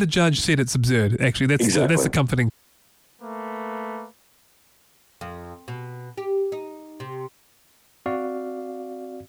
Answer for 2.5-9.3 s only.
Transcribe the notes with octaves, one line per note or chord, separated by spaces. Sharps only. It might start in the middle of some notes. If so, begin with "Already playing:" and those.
A3 A#3 B4
F2
B2
G4
D#4
C3
C4 F#4 D5 F5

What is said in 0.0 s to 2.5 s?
the judge said it's absurd. Actually, that's Exactly. that's the comforting